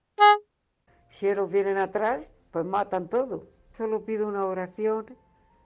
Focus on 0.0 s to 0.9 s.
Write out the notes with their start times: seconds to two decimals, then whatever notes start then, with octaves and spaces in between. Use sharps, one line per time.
0.20 G#4